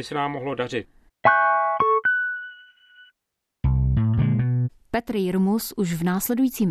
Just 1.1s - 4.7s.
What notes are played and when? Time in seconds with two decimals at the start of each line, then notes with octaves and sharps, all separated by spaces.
1.25 E5 G#5 C#6 F#6 G6
1.80 A4 C#6
2.05 F#6
3.64 C2
3.97 A2
4.17 A#2 D3 F3 G#3
4.39 B2